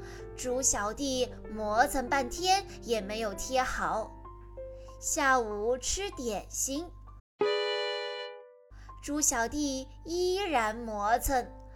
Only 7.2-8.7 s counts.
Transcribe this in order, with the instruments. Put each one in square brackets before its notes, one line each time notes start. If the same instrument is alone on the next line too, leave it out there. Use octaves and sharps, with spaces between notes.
[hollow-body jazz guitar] G#4 [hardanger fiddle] B4 D5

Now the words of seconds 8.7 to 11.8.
猪小弟依然磨蹭，